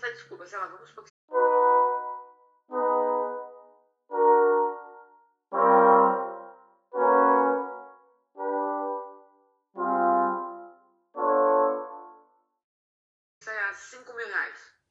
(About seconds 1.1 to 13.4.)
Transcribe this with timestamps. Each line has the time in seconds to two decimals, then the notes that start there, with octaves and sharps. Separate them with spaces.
1.31 D#4 F#4 B4
2.71 B3 D#4 G#4 B4 D#5
4.12 D4 F#4 A#4
5.52 G3 C4 F4 A#4 C#5
6.93 A#3 C#4 F#4 B4
8.35 D4 G4 B4
9.75 G3 C4 F4 G#4
11.16 B3 D4 F4 A4 C#5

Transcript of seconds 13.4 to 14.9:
saia 5 mil reais.